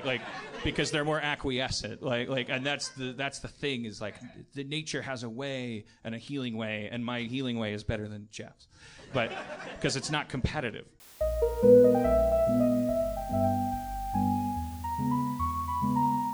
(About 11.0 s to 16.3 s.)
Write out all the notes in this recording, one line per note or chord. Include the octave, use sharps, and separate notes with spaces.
A#1 D#5
A#4
A#2 G#3 B3 B4
D#5
G5
A#1 E5
E5
A#2 G#3 B3
D#5
G1 E5
G5
G2 G3 B3 E5
G5
G1 G5
G2 G3 B3 G#5
E2
A#5
C#3 G#3 B3
B5
E2 C#6
B5
C#3 G#3 B3
A#5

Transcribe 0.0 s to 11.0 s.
like because they're more acquiescent. Like like, and that's the that's the thing is like the nature has a way and a healing way, and my healing way is better than Jeff's, but because it's not competitive.